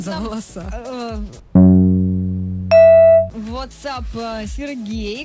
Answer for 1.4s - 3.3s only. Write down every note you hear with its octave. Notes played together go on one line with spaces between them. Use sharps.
F#2
E5